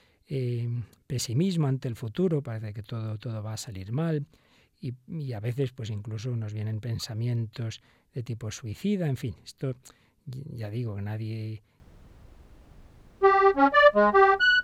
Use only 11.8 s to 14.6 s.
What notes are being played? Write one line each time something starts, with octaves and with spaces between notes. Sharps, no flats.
G4
C#4
D5
G#3
G4
F#6